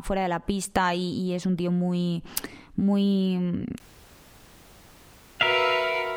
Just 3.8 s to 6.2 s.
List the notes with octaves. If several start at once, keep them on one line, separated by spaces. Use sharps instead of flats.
F#4 A#4 B4 E5 F5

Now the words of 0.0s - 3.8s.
fuera de la pista y, y, es un tío muy muy